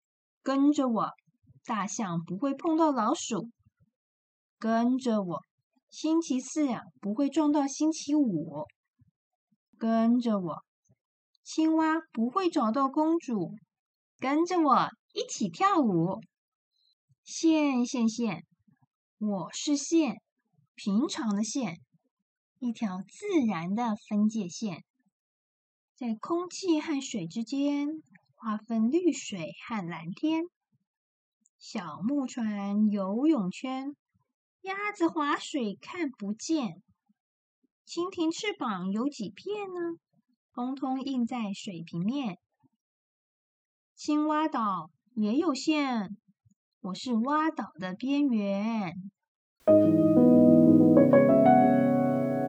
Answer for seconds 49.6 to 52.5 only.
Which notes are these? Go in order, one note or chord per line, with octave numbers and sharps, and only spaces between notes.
G#2 D#5
E3
G#2
B3
G#2
E3
G#2
B3
C#3 C#5
G#3 C#5
C#3 E5
B3 F#5
C#3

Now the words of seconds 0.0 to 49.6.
跟着我，大象不会碰到老鼠。跟着我，星期四呀，不会撞到星期五。跟着我，青蛙不会找到公主。跟着我一起跳舞。线线线，我是线，平常的线，一条自然的分界线，在空气和水之间划分绿水和蓝天。小木船游泳圈，鸭子划水看不见。蜻蜓翅膀有几片呢？通通印在水平面。青蛙岛也有线。我是蛙岛的边缘，